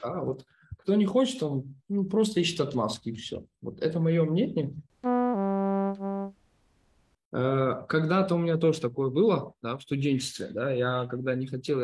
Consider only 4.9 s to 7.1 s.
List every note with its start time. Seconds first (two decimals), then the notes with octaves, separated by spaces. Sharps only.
5.05 B3
5.35 G3
5.98 G3